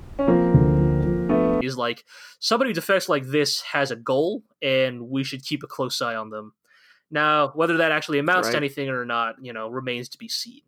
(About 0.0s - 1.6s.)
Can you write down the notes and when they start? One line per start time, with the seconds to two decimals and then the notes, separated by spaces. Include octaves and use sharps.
0.19 C#4
0.27 F3 A#3 C4
0.54 D2
0.78 F3
1.04 F3
1.29 A3 B3 D4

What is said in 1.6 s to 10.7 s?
he's like somebody who defects like this has a goal and we should keep a close eye on them. Now whether that actually amounts to anything or not you know remains to be seen